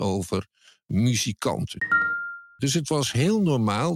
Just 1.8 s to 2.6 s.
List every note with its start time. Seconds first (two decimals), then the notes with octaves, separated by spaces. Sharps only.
1.81 A#6
1.92 F6
2.02 F6